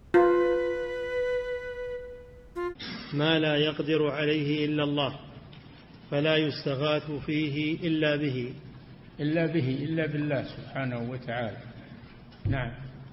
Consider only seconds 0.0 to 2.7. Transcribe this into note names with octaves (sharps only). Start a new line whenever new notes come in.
F4 B4
F4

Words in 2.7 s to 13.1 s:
ما لا يقدر عليه إلا الله فلا يستغاث فيه إلا به. إلا به إلا بالله سبحانه وتعالى. نعم.